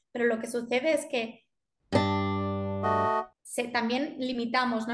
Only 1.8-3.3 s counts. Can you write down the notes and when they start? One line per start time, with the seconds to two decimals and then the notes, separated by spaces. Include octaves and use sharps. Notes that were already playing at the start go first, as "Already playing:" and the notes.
1.92 G2 D4
2.83 A3 F#4 D#5